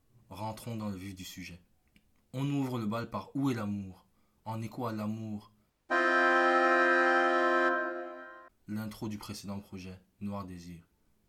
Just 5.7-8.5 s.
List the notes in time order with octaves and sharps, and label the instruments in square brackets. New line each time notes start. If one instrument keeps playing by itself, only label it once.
[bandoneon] C4 E4 F4 D#5 G5